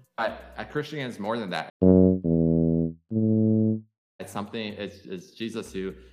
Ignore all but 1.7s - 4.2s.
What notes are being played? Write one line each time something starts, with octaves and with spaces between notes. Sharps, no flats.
F#2
E2
A2